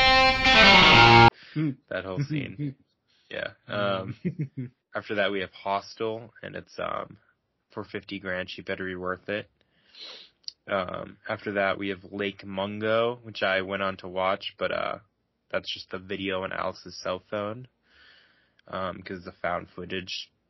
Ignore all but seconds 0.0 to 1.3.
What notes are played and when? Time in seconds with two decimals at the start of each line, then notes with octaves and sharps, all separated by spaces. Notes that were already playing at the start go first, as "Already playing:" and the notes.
Already playing: C4
0.46 C4
0.55 A3
0.64 G3
0.73 F#3
0.83 D#3
0.92 A#2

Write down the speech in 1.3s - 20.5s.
that whole scene. Yeah. Um, after that, we have Hostel, and it's um for fifty grand. She better be worth it. Um, after that, we have Lake Mungo, which I went on to watch, but uh, that's just the video on Alice's cell phone, um, because the found footage